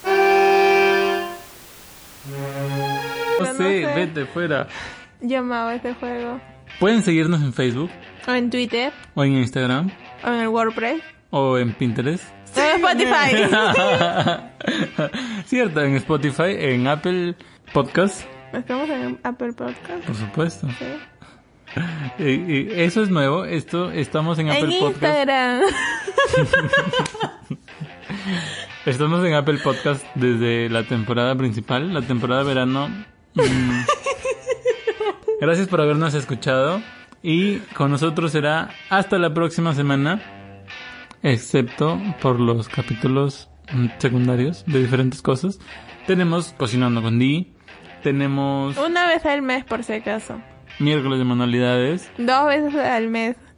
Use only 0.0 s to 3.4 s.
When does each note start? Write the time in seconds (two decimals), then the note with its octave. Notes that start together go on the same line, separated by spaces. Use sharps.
0.07 G3 F4 G4
2.22 C#3
2.59 G#5
2.91 A#4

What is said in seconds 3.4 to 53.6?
no sé, sé. vete fuera. Llamaba este juego. Pueden seguirnos en Facebook O en Twitter. o en Instagram O en el WordPress. o en Pinterest. O en Spotify. Cierto, en Spotify, en Apple Podcast, Estamos en Apple Podcast. por supuesto. Sí. Y- y eso es nuevo, esto estamos en En Apple Podcast. Instagram. Estamos en Apple Podcast desde la temporada principal, la temporada de verano. Mm. Gracias por habernos escuchado y con nosotros será hasta la próxima semana, excepto por los capítulos mm, secundarios de diferentes cosas. Tenemos Cocinando con Di, tenemos Una vez al mes, por si acaso. miércoles de manualidades, Dos veces al mes.